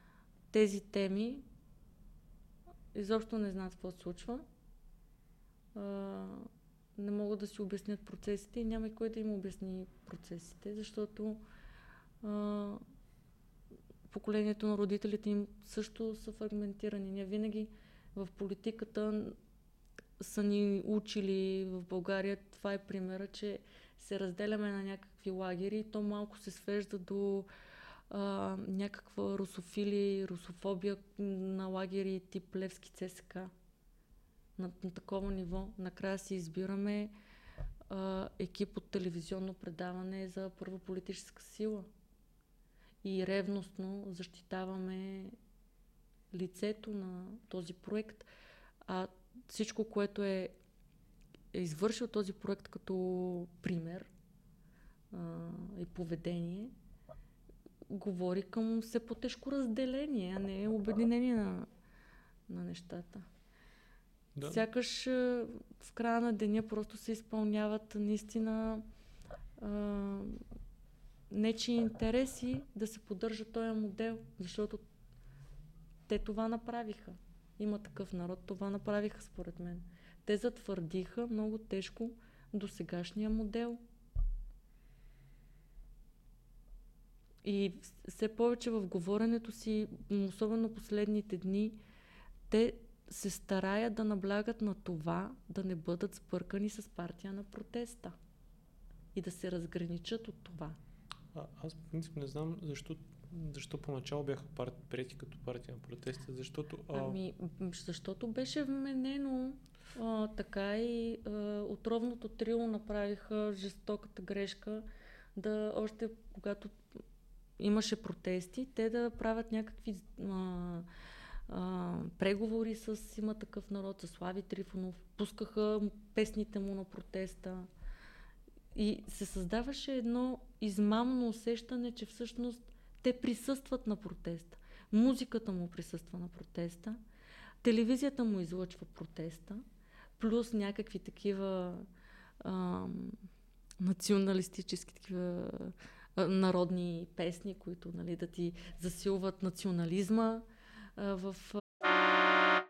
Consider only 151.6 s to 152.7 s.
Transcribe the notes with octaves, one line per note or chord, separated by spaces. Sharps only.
F#3 D4 D#4 F4